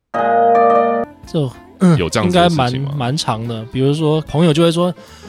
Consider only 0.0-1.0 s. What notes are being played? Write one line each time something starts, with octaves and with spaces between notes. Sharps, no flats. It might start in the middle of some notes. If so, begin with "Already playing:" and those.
A#2 G#3 D#5
D5
D#5
D5